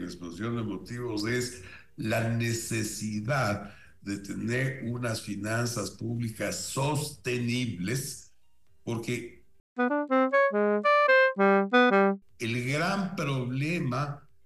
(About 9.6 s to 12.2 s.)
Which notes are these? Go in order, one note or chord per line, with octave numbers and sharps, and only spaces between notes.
B3
D4
C4
C#5
G#3
D5
C5
G3
B3
G3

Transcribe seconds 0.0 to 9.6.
exposición de motivos es la necesidad de tener unas finanzas públicas sostenibles, porque